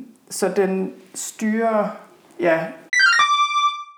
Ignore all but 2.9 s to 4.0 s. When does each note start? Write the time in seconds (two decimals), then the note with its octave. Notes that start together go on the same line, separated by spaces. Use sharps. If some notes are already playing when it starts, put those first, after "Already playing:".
2.93 B6
2.99 G6
3.06 F6
3.13 A#6
3.19 D6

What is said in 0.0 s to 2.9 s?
så den styrer, ja,